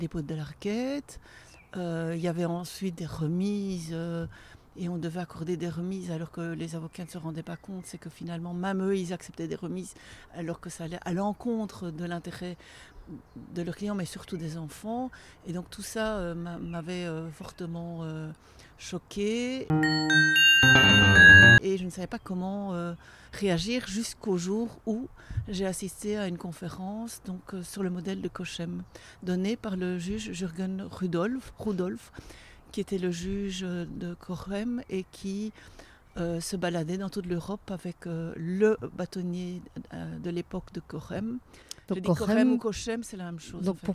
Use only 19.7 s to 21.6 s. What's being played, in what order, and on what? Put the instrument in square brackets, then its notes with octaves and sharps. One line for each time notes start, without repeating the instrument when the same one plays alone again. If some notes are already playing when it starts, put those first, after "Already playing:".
Already playing: [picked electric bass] D#3
[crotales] A#6
G6
F7
[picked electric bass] C3 [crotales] G6
[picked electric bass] C3
G2
[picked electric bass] G#2 [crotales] G6
[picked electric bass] G2
[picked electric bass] F2 [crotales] G#6
[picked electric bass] G2
[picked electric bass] A#2 [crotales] G#6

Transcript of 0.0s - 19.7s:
dépôt de la requête. Euh, il y avait ensuite des remises euh, et on devait accorder des remises alors que les avocats ne se rendaient pas compte. C'est que finalement, même eux, ils acceptaient des remises alors que ça allait à l'encontre de l'intérêt de leurs clients, mais surtout des enfants. Et donc tout ça m'avait fortement choquée